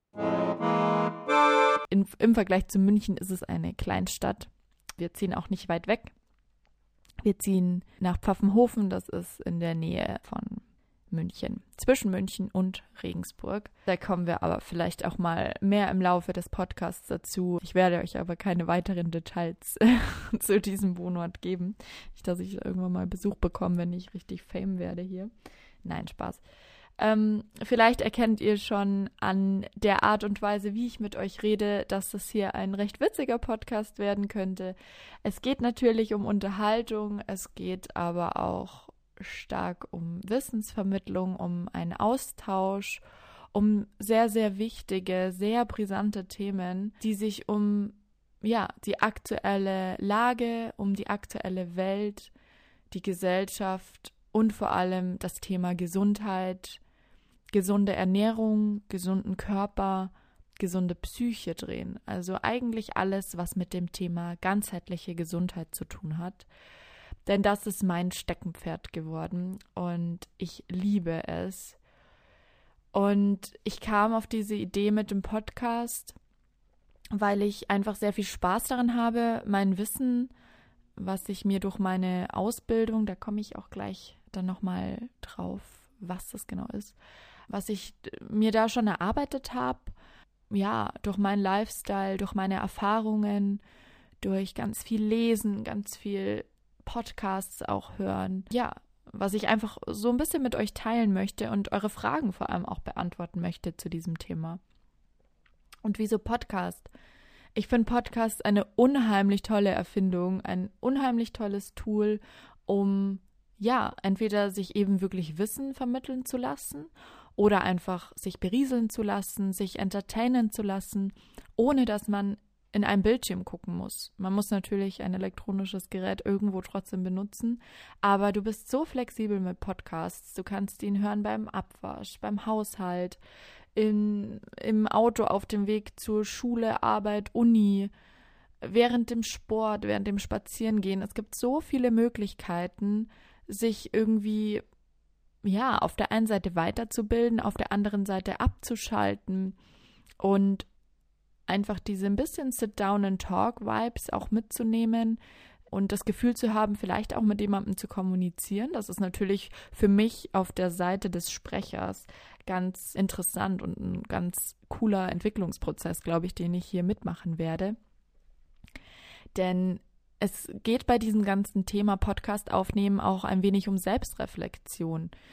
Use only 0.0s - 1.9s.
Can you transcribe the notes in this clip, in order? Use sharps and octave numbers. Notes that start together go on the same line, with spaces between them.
F2 A2 G#3
E3 G#3 A#3
D4 A4 C5 D6